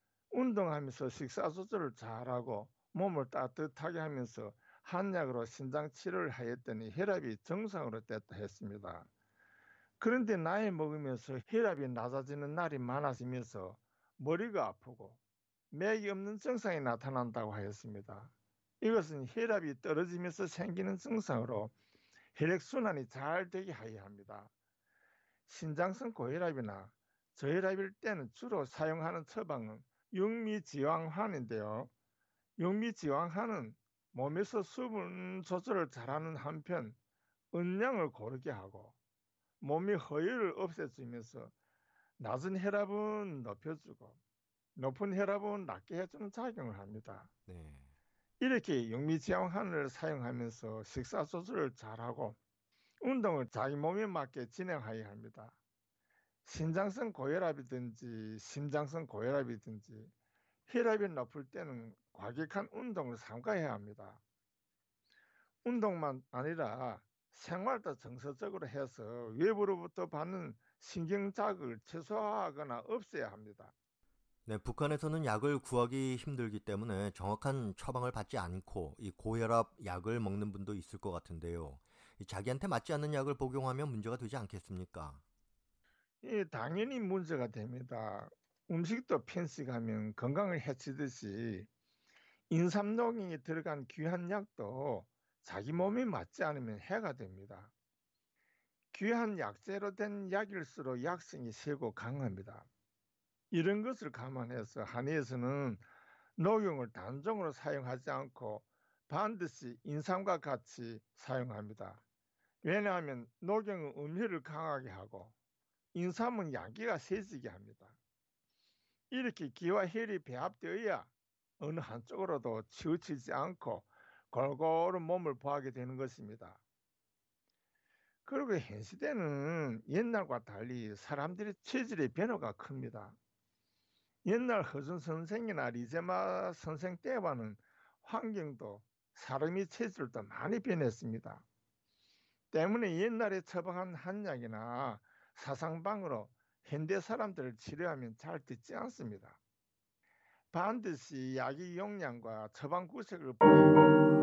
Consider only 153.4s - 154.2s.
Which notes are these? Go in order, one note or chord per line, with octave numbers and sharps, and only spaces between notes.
G1 G2 D#3 G3 A#4 C#5
A#4 C#5